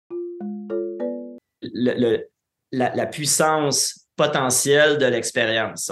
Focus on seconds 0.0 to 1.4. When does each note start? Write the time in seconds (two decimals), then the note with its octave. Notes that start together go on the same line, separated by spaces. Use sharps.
0.11 F4
0.41 G#3
0.70 F4 A4 C#5
1.00 B3 B4 D5